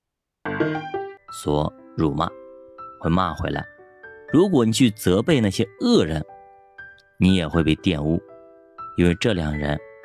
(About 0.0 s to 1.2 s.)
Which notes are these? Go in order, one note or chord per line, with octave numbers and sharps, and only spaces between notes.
G1
D#3
G5
G4